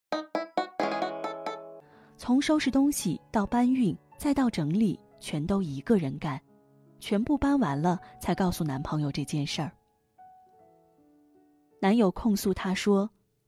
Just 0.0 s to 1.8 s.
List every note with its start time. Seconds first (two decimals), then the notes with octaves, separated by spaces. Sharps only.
0.12 D#4
0.35 E4
0.57 F#4
0.80 E3 G#3 C#4 G#4
0.92 G#4
1.02 F#4
1.24 A4
1.46 A4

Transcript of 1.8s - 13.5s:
从收拾东西到搬运，再到整理，全都一个人干，全部搬完了才告诉男朋友这件事儿。男友控诉她说